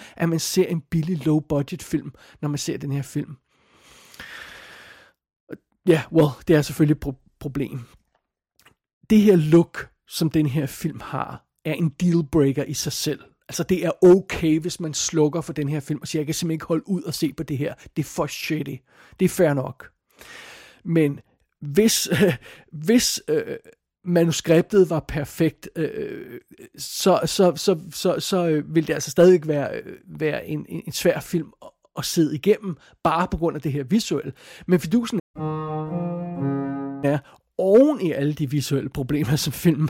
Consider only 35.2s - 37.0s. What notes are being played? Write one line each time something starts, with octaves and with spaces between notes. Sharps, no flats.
D#3
F3
C#3